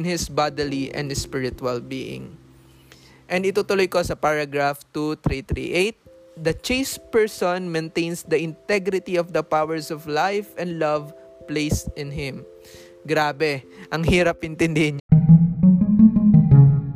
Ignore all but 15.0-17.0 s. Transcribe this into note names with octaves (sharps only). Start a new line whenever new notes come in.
D#3
E3
F#3
G#3
A3
G#3
D#3
C#3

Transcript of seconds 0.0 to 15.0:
his bodily and spiritual being. And itutuloy ko sa paragraph 2338, the chaste person maintains the integrity of the powers of life and love placed in him. Grabe, ang hirap intindihin